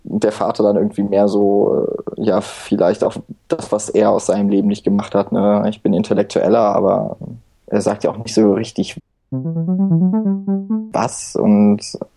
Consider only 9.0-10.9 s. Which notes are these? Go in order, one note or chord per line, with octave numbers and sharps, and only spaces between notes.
C3
E3
E3
F#3
G3
E3
F#3
A3
G3
G3
A3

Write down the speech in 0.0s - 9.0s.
der Vater dann irgendwie mehr so, äh, ja, vielleicht auch das, was er aus seinem Leben nicht gemacht hat. Ne? Ich bin intellektueller, aber er sagt ja auch nicht so richtig